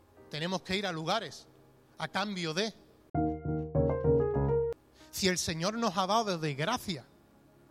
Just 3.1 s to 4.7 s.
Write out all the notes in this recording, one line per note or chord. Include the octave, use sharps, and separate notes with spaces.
D#2 D#3 F5
D#2 D#3
D#2 C#3 C#5
C5
D#2 C#3 A#4
G#4
C#2 C#3 G#4
A#4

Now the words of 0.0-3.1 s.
tenemos que ir a lugares a cambio de,